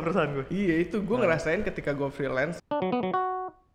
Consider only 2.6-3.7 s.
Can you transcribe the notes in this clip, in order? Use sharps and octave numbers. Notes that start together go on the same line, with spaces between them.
D4
F#3
B3
F#3
F#4